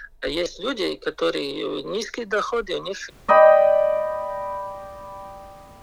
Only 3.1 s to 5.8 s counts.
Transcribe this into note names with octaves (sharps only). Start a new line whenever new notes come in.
D5 D#5 G5 B5